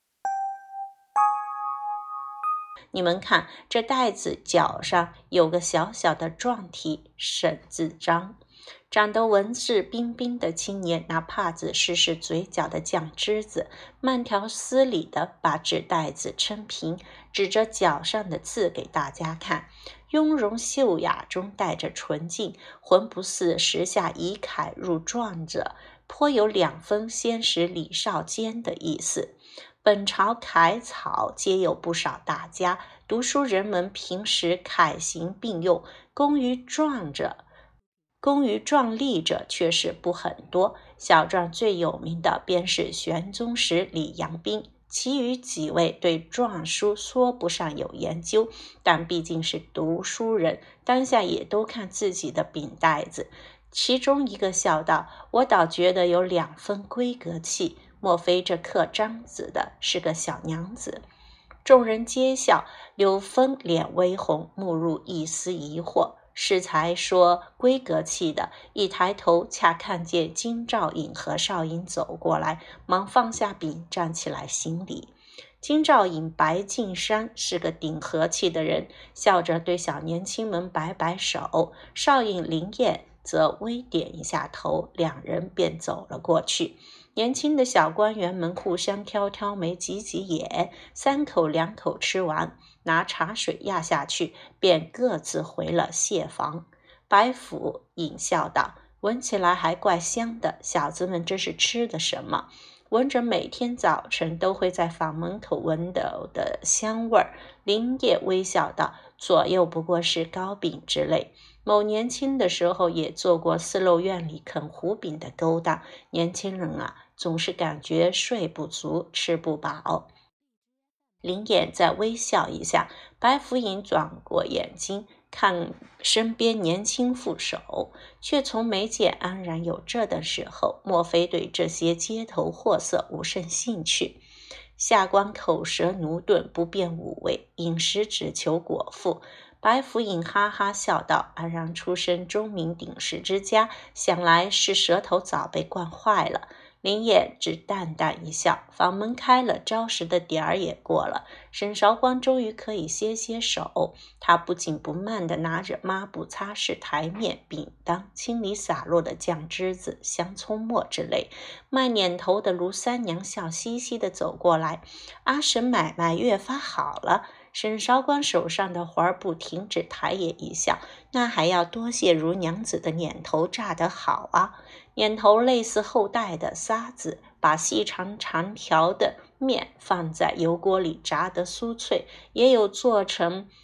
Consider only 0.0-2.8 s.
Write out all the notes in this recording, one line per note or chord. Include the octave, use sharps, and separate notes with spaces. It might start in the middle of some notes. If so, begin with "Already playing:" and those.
G5
G#5 C#6 D#6
D#6